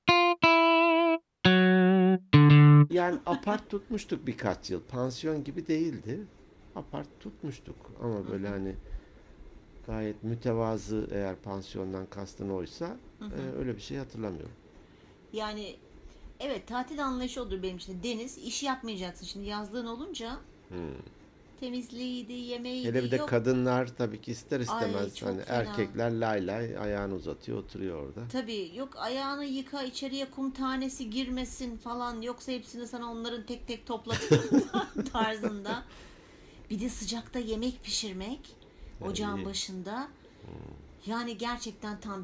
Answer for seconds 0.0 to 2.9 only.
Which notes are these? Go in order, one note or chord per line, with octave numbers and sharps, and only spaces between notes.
F4
E4
F#3
D3
D3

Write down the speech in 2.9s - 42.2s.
Yani apart tutmuştuk birkaç yıl. Pansiyon gibi değildi. Apart tutmuştuk ama böyle hani gayet mütevazı eğer pansiyondan kastın oysa e, öyle bir şey hatırlamıyorum. Yani evet tatil anlayışı odur benim için. Deniz, iş yapmayacaksın. Şimdi yazlığın olunca temizliğiydi, yemeğiydi. Hele bir de yok. kadınlar tabii ki ister istemez çok hani fena. erkekler lay lay ayağını uzatıyor oturuyor orada. Tabii yok ayağını yıka içeriye kum tanesi girmesin falan yoksa hepsini sana onların tek tek toplatırım tarzında. Bir de sıcakta yemek pişirmek ocağın iyi. başında. Yani gerçekten tam